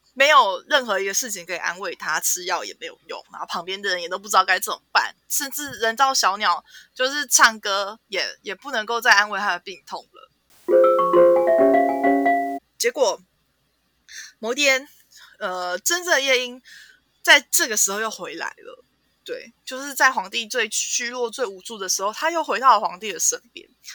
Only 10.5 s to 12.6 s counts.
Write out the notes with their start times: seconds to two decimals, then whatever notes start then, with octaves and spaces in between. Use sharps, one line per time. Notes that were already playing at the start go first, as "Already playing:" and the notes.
10.68 F4 G#4 C5
10.84 E6
10.99 C#6
11.13 F4 G#4 C5 C6
11.36 G#5
11.47 E5
11.58 C#4 G4 C#5 E5
11.74 F5
11.89 G#5
12.04 C#4 G4 C#5 F5
12.26 F5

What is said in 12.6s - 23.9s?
结果某天，呃，真正的夜莺在这个时候又回来了，对，就是在皇帝最虚弱、最无助的时候，他又回到了皇帝的身边，